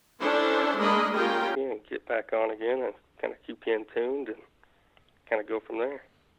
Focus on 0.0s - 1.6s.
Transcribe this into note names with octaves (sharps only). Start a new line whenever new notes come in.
C#4 D4 E4 A4 C5
G#3 A#3 D4 A#4 D#5 B5
A#3 C#4 F4 G4 A#4 G5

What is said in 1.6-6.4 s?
you and get back on again and kind of keep you in tuned and kind of go from there